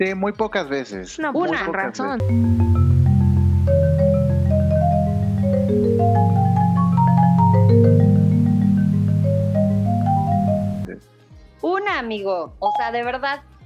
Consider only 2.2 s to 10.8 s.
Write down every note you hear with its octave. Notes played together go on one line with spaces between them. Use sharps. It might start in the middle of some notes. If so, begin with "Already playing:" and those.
Already playing: G2 C5
A#3
F2
F2
C3
C3
G3
F2
F2
F2
D#3 C#5
D#3
G3 C#5
C3
F2
G3 D#5
D#3
D#5
D#3
F5
G3 D#5
G#2
G3
G3
C#5
G3 C5
A#3 G#4
G#2 A#4
G#2 F5
F3 G#5
C3
G5
F3
F3 G#5
F3 C#6
C3 A#5
F3
G#5
F3
G#2 A#5
G#2 C5
A#3 A#4
D#3 C5
G3
D#3
A#3
G3
G3
D#3
G#2
D#3
G#2 C#5
G3
G3 D#5
G#2
A#3 F5
D#3
G5
G2
G3 F5
G3 D#5